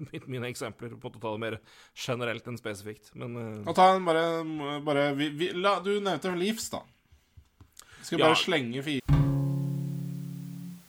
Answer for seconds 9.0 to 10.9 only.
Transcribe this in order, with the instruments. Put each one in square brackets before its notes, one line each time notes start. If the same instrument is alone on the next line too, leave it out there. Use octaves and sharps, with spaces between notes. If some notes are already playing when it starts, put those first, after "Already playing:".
[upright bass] C#3 F3